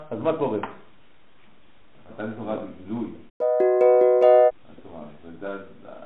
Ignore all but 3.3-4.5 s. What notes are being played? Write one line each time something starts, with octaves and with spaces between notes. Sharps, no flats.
B4 D#5 F#5
F#4
B4 D#5 F#5
F#4
B4 D#5 F#5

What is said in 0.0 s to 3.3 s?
אז מה קורה? מתן תורה זה גילוי,